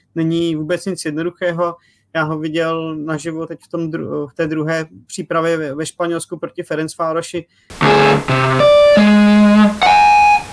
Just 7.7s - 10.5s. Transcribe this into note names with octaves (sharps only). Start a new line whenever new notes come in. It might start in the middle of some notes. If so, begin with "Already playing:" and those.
D2 G#4
C3
D5
G#3
F#5 G#5